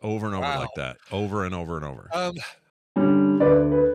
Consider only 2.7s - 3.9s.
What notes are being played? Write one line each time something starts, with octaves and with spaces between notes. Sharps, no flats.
D3 G3 C#4
D2 B4 D5
B4